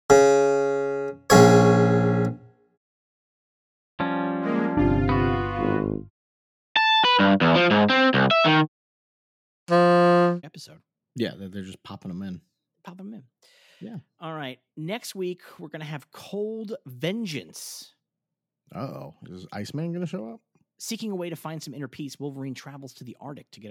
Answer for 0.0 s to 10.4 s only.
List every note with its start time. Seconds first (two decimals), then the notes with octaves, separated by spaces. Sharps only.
0.10 C#3
1.30 A#1 C#3 C#5
4.00 F3 G3 C#4
4.41 G#3 A#3
4.77 G1 C3 D4 F4
5.09 B3 F#4
5.58 G#1
6.77 A5
7.05 B4
7.19 G2
7.41 E2
7.56 F3
7.71 G#2
7.90 C4
8.14 C2
8.31 E5
8.45 D#3
9.71 F3